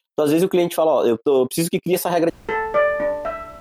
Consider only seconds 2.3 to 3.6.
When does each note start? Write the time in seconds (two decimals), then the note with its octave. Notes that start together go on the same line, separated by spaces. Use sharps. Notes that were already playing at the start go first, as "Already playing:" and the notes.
2.49 A4
2.74 D5
3.00 D4
3.25 E5